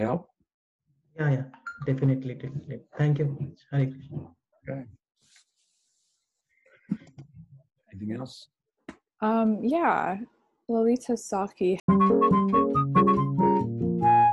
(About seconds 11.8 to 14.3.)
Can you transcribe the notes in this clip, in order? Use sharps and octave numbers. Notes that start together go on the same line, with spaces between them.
G3 C6
C#6
A#3 C#4 G#4
C#6
G3 C6
A#3 C#4 G#4 C#6
C#3 D#6
G3 C#4 F4 G#4 C#6
C#6
C#3 C6
G3 C#4 F4 G#4 A#5
A#2
F3 A#3
A#2 G#5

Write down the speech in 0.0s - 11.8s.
help? Yeah, yeah, definitely, definitely. Thank you. Hare Krishna. Okay. Anything else? Um, yeah, Lalita Sakhi